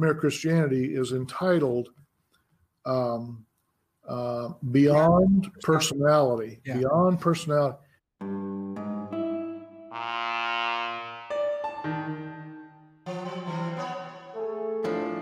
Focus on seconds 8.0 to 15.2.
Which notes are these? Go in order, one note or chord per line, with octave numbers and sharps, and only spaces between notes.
G2
G#2
E4
A#2
D5
A5
D#3
F3
F#3
C3 E3 G3
B3 C#5
A3 G#4 A4
A2 F3 D4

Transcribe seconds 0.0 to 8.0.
Mere Christianity is entitled um, uh, "Beyond Personality." Yeah. Beyond personality.